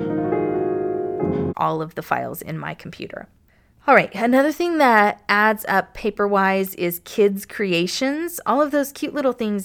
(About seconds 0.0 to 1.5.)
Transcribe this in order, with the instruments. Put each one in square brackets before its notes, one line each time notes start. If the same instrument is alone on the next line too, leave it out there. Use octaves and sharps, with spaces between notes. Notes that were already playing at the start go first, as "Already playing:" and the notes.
Already playing: [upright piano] A#1 G#2 D#3 A#3 [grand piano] A#4
[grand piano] D#4
F4
F#4
G#4
F4
F#4
[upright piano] F#1 F2 D#3 G#3 C4 [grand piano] G#4